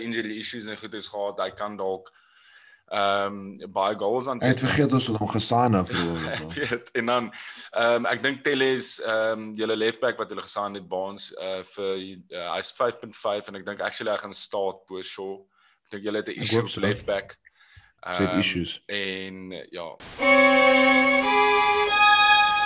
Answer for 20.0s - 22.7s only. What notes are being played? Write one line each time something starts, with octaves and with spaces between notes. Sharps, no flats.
C4 C#5 C#6 C#7
G#4 B5 D6
G#5 D#6 G#6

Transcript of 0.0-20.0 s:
injury issues en goed is gehad, hy kan dalk ehm um, baie goals aan Ek het vergeet ons het hom gesign nou vir Ek weet en dan ehm um, ek dink Telles ehm um, julle left back wat hulle gesign het Baans uh vir uh, hy's 5.5 en ek dink actually hy gaan staat bo Shaw. Ek dink julle het 'n issue op left back. Ehm, issues. en ja,